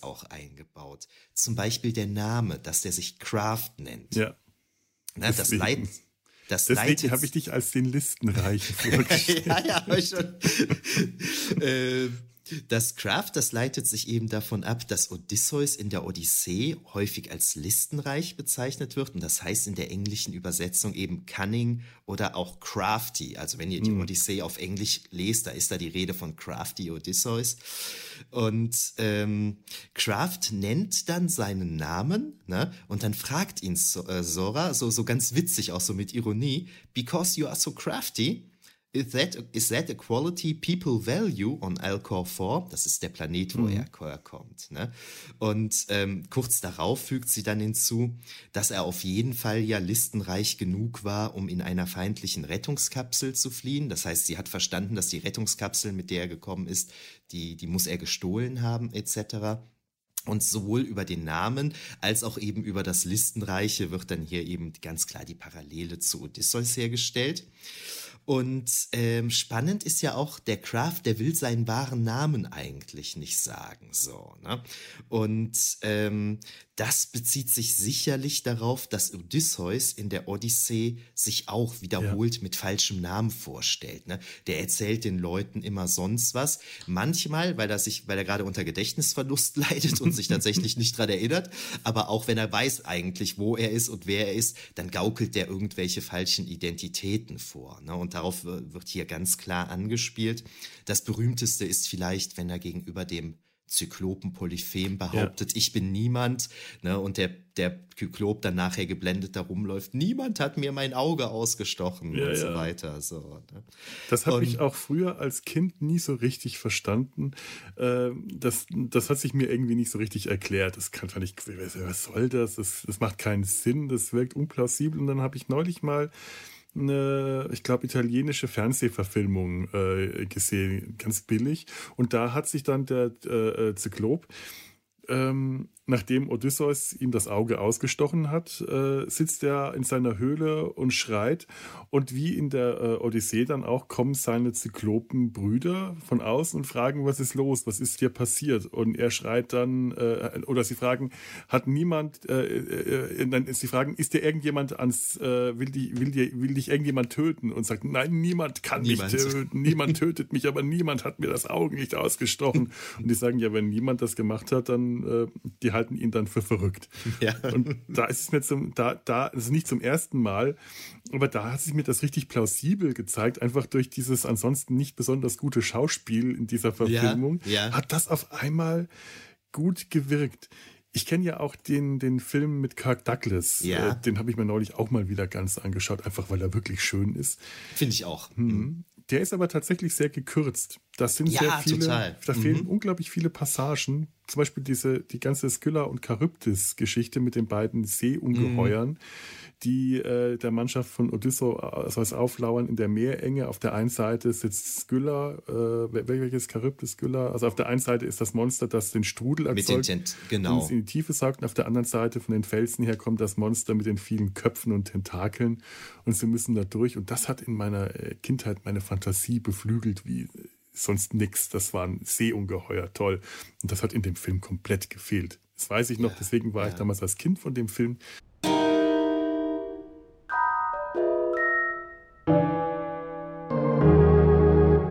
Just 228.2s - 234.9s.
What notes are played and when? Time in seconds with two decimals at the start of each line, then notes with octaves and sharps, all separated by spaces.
228.43 D#4 E4 F#4 G4 A#4
230.29 F#5 A#5 B5 D#6 F#6 G6
230.73 D5
230.95 F4 G#4 B4 D#5 E5
231.33 E6 A#6
232.27 E3 D4
233.50 D3 A#3 C5
233.81 D#2 D#3 F#3 G#4